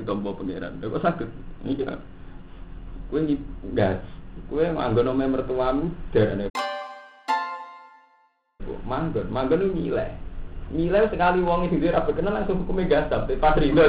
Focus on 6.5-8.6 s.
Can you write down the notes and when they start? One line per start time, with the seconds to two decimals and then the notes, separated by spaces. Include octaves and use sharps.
6.55 D5 G5 C6
7.28 C5 F5 A5 C6